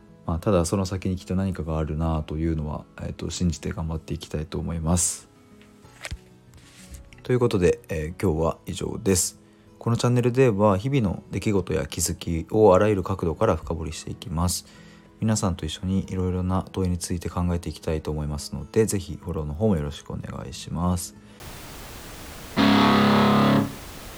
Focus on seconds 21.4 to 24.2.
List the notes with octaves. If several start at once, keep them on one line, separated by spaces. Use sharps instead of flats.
G#2 C#3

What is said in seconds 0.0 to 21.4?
まあ、ただその先にきっと何かがあるなというのは、えー、と信じて頑張っていきたいと思います。ということで、えー、今日は以上です。このチャンネルでは日々の出来事や気づきをあらゆる角度から深掘りしていきます。皆さんと一緒にいろいろな問いについて考えていきたいと思いますので、是非フォローの方もよろしくお願いします。